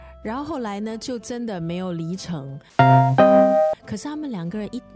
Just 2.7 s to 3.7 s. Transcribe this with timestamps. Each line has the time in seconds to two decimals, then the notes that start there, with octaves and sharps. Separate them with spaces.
2.79 C3 F5 A#5
3.18 G3 C4 D#5 G5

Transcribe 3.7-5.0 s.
可是他们两个人一